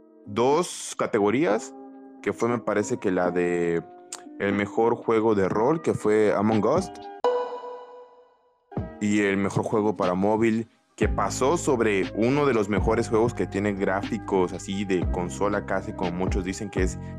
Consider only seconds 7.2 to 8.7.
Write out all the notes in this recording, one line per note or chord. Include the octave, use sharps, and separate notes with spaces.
B4